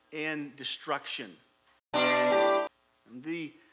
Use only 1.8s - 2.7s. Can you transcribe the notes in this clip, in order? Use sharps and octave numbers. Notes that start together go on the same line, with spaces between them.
B2 D4
A2 G4